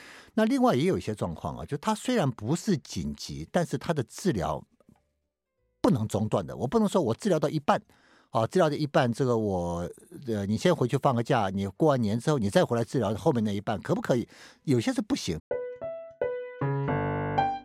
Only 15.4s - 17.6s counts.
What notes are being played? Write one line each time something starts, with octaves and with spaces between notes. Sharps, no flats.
B4
E5
B4
C#3
G1
G5